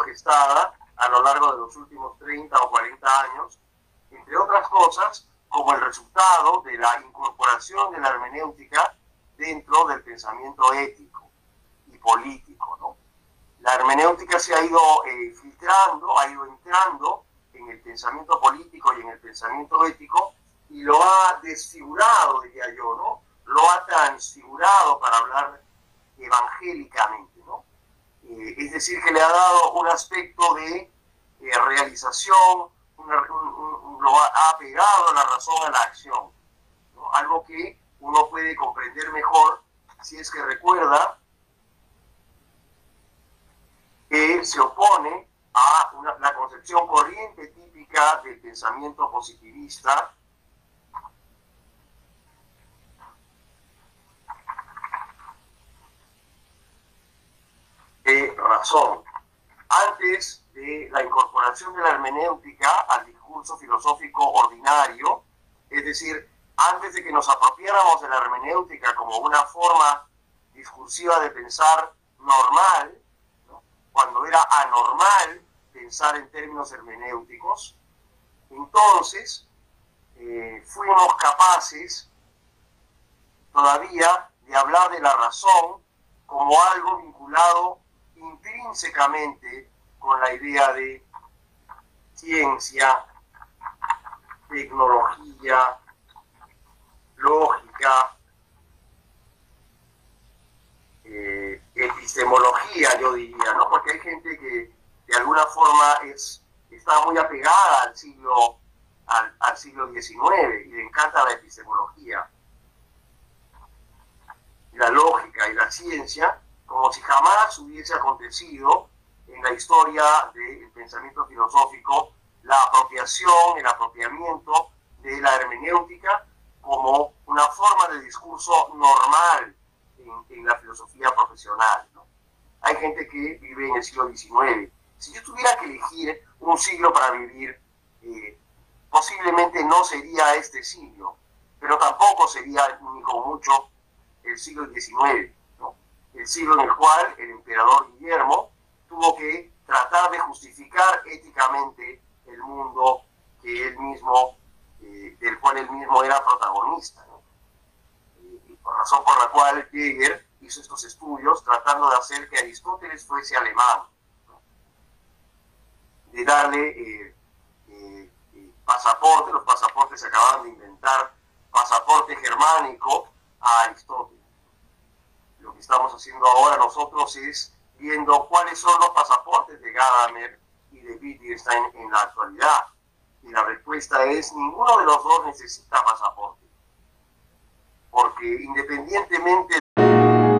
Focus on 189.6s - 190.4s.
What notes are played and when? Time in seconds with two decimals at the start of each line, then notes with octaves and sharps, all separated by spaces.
189.77 A#2 G#3 D#4 F#4
190.23 G#4